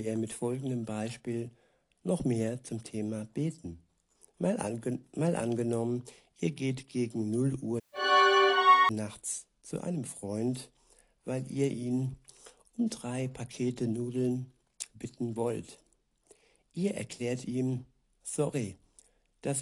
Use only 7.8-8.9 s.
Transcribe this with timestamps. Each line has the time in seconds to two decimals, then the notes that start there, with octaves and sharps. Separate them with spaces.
7.97 G4 D5 F#5 C#6 F#6
8.52 F#5 A#5 C#6